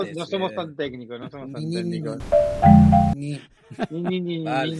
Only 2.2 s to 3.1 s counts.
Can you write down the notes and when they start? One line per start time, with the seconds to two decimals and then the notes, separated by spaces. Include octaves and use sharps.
2.32 D5 E5
2.62 F2 D3 F3 G#3 F5 G5
2.92 F5 G5